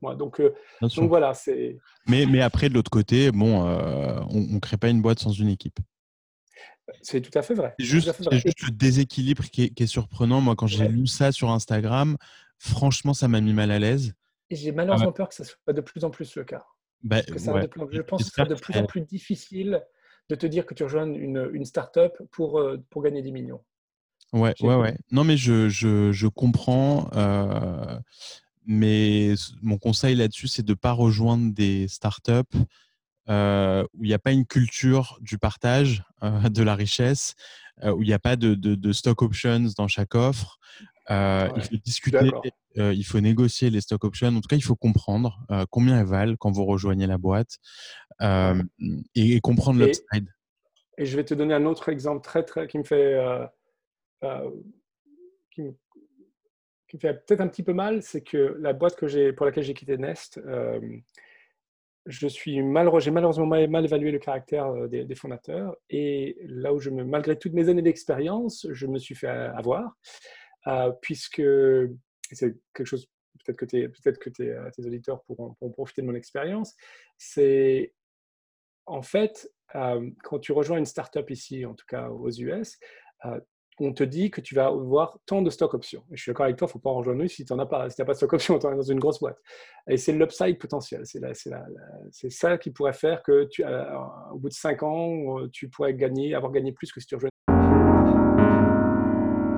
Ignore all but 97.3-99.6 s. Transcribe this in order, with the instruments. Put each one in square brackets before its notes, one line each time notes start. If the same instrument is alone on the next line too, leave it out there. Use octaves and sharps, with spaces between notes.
[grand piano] F1 [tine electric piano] A#3 C#4
[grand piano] C#3 [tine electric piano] D#4
[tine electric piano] F4
C4 D#4
[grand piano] C2
C2
G#2
G#2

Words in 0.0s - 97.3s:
Moi. Donc, euh, donc voilà, c'est. Mais, mais après, de l'autre côté, bon, euh, on ne crée pas une boîte sans une équipe. C'est tout à fait vrai. C'est juste, le déséquilibre qui est, surprenant. Moi, quand j'ai lu ça sur Instagram, franchement, ça m'a mis mal à l'aise. Et j'ai malheureusement peur que ça soit de plus en plus le cas. Bah, je pense que c'est de plus en plus difficile de te dire que tu rejoins une, une start-up pour, euh, pour gagner des millions. Ouais, ouais, ouais. Non, mais je, je, je comprends. Euh, mais mon conseil là-dessus, c'est de ne pas rejoindre des startups euh, où il n'y a pas une culture du partage euh, de la richesse, euh, où il n'y a pas de, de, de, stock options dans chaque offre. Ouais, il faut discuter, il faut négocier les stock options. En tout cas, il faut comprendre combien elles valent quand vous rejoignez la boîte et, et, comprendre l'upside. Et je vais te donner un autre exemple très, très qui me fait qui me, qui fait peut-être un petit peu mal, c'est que la boîte que pour laquelle j'ai quitté Nest, euh, je suis malheureux, j'ai malheureusement mal, mal, évalué le caractère des, des, fondateurs. Et là où je me, malgré toutes mes années d'expérience, je me suis fait avoir, euh, puisque c'est quelque chose, peut-être que, tes, auditeurs pourront, profiter de mon expérience, c'est en fait, euh, quand tu rejoins une startup ici, en tout cas aux US, euh, on te dit que tu vas avoir tant de stock options. Je suis d'accord avec toi, il ne faut pas en rejoindre si tu n'en as pas. Si n'as pas de stock options, tu es dans une grosse boîte. Et c'est l'upside potentiel. C'est ça qui pourrait faire que tu, euh, au bout de 5 ans, tu pourrais gagner, avoir gagné plus que si tu rejoins